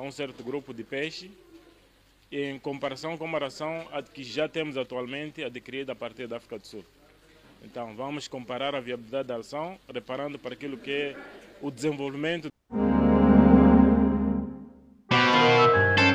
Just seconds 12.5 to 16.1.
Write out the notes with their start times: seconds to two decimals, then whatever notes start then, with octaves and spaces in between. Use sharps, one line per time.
12.73 D2 G3 G#3 A#3 C4
15.11 B2 G4 C5 F#5
15.33 D#3 F4
15.58 A#4 C5 D#5 E5
15.74 G2 G#5 F#6
15.98 F#3 C4 C#4 A4 C5